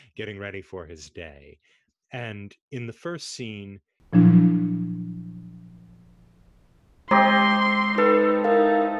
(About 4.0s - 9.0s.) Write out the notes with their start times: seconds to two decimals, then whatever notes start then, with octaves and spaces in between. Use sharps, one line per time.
4.13 A#2 F3 F#3 D4 E4
7.11 G#3 C4 G4 D#5 C6 D6
7.98 D#4 A4 B4
8.44 D#4 E4 A#4 F5